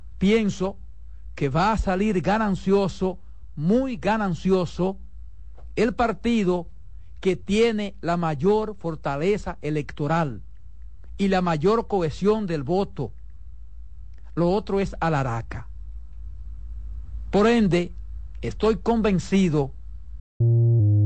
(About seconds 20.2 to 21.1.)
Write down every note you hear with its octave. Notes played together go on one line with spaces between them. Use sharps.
A#2
G#2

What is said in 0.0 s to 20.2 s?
pienso que va a salir ganancioso, muy ganancioso, el partido que tiene la mayor fortaleza electoral y la mayor cohesión del voto. Lo otro es Alaraca. Por ende, estoy convencido